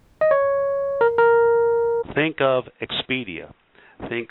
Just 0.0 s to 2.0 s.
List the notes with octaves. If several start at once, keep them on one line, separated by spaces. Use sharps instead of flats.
D#5
C#5
A#4
A#4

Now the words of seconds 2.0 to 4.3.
think of Expedia. Think